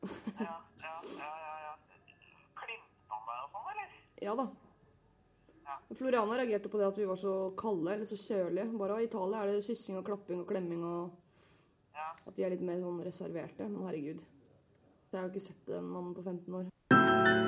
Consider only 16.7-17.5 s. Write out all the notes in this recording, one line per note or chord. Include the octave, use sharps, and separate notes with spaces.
A2 F#3 A3 E6 G6
E6 G6
F#6 A6